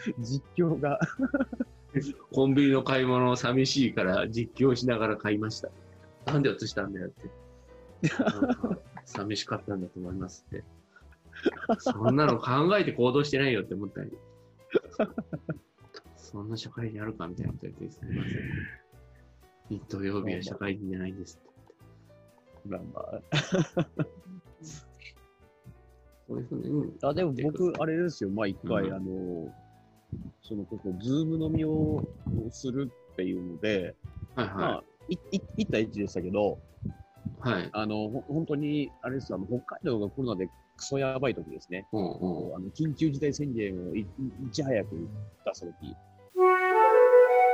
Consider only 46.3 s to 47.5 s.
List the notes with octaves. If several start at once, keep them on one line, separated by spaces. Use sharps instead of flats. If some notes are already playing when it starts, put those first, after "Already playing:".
F#4
A4
C5
B4
B4
F#5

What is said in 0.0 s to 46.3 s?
実況が。コンビニの買い物寂しいから実況しながら買いました。なんで映したんだよって。寂しかったんだと思いますって。そんなの考えて行動してないよって思ったり。そんな社会人あるかみたいなこと言ってすみません。日土曜日は社会人じゃないんですって。まあまあ。そういうふうに、うんあ、でも僕、あれですよ、まあ一回、うんあの、その、ここ、ズーム飲みをするっていうので、はいまあは、い、い、1対1でしたけど、い。はい。あの、ほ本当に、あれですあの、北海道がコロナでクソやばい時ですね。うんうん。あの緊急事態宣言をいいち早く出した時、